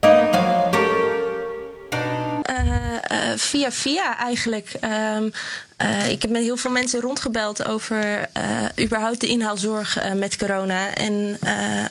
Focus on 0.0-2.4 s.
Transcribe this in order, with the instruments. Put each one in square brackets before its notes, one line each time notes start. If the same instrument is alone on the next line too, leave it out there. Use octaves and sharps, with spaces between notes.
[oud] A#3 B3 D#4 [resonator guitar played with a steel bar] D#5
[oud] F3 F#3 F5
[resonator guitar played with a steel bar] C#4 [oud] G4 A4 A#4
[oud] B2 D4 D#4